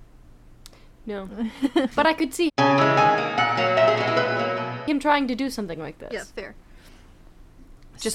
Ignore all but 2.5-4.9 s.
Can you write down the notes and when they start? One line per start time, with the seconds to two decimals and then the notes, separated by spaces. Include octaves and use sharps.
2.58 C#3 G#5
2.78 E3 G#3
2.97 D#3 G#5
3.18 A#3
3.38 A#2 F#5
3.57 F#3 A#3
3.77 A#2 E5
3.88 G#4
3.97 G#3 B3 F#4
4.07 E4
4.17 A#2 B4
4.37 F#3 A#3
4.57 B2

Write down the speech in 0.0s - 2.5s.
No. But I could see